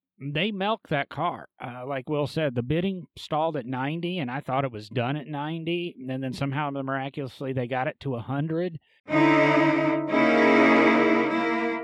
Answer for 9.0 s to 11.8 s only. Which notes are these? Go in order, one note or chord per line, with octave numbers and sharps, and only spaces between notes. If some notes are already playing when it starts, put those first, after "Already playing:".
D3 C#4 D#4 E4
C#3 A#3 C#4 D#4 E4 G#4
A#3 E4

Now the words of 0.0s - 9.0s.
they milk that car. Uh, like Will said, the bidding stalled at 90, and I thought it was done at 90. And then somehow miraculously they got it to 100